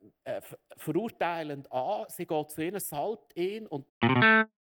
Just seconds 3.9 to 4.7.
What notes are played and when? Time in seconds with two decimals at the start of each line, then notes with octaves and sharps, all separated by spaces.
4.03 A#2
4.09 C3
4.16 B2
4.22 A3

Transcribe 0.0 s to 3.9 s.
äh, verurteilend an. Sie geht zu ihnen, salbt ihn und